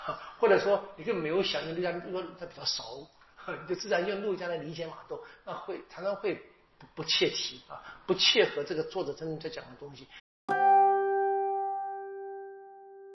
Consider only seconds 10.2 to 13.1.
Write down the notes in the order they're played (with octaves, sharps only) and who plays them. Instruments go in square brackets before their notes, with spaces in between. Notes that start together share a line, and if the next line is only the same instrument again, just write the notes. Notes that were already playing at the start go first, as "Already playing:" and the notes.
[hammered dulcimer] G4 G5